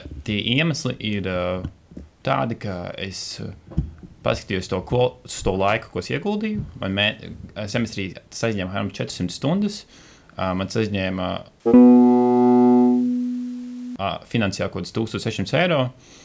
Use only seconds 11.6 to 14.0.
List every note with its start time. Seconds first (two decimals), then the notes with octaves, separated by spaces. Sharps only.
11.66 A#2
11.73 B2 B3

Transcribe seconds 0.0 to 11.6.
tie iemesli ir tādi, ka es paskatījos to, ko, to laiku, ko es ieguldīju. Man mē, semestrī apmēram 400 stundas. Uh, man aizņēma